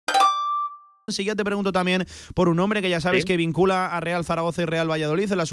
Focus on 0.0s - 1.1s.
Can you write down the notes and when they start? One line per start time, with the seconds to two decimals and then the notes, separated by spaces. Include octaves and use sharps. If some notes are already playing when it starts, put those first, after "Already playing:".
0.08 G6
0.14 G5
0.20 D6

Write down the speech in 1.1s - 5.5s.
enseguida te pregunto también por un hombre que ya sabes que vincula a Real Zaragoza y Real Valladolid en las